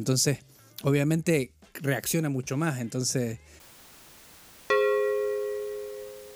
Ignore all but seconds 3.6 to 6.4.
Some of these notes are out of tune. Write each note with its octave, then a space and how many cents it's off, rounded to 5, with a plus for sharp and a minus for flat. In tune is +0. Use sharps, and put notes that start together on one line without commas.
G#4 +0 C5 +0